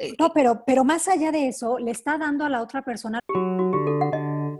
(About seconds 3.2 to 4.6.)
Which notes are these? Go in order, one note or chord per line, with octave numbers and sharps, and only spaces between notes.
G4
F#3 F#4
F#4
D3 G4
A4
F#5
D3 D#5